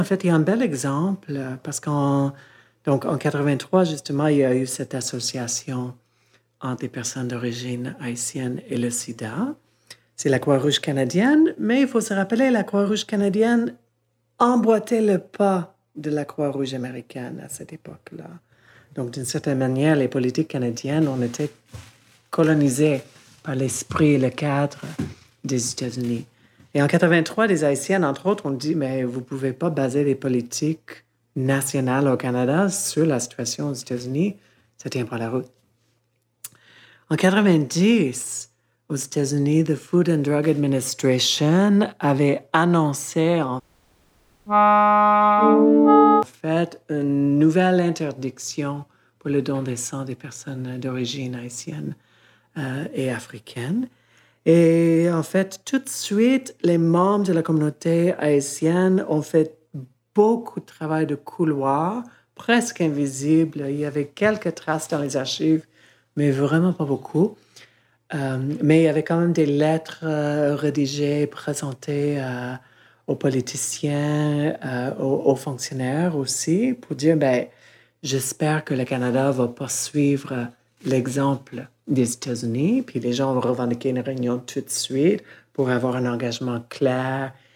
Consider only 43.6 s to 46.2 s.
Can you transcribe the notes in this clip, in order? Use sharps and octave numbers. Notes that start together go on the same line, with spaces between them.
G#3
A3 D4
G#4